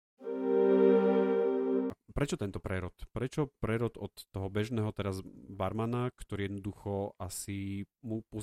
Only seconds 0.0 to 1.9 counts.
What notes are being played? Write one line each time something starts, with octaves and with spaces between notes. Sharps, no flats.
G3 C4 G4 A#4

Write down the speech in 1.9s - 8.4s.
A prečo tento prerod? Prečo prerod od toho bežného teraz barmana, ktorý jednoducho asi mu,